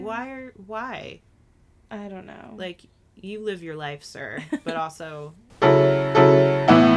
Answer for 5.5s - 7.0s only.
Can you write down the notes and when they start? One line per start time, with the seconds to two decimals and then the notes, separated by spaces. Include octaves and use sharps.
5.62 C#3 F#3 C#4 E4 A4
6.15 C#3 F#3 C#4 E4 A4
6.68 A2 E3 B3 E4